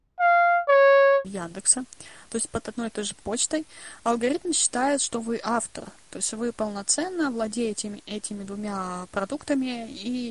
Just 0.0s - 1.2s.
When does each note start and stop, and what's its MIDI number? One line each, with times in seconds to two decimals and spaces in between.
0.20 0.60 77
0.68 1.17 73